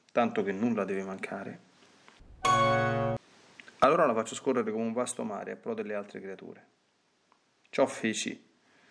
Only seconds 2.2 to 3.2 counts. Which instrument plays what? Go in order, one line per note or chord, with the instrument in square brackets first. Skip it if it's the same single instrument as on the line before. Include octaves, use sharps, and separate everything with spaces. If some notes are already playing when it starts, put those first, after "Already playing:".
[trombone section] A#2 C#3 [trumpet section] C#5 F#5 [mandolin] C#6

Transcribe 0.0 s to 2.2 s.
tanto che nulla deve mancare,